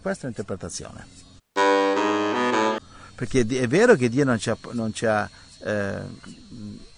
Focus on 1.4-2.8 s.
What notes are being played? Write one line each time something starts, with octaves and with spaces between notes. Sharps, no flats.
G2
G#2
B2
A2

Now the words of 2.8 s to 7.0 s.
Perché è vero che Dio non ci ha, non ci ha, eh,